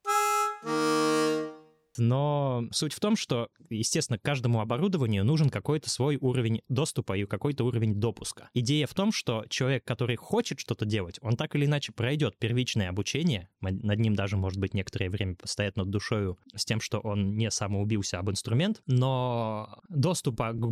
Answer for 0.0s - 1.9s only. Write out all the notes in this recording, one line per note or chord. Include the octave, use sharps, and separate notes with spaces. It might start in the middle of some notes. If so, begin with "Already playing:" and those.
G#4 E6
D#3 A#3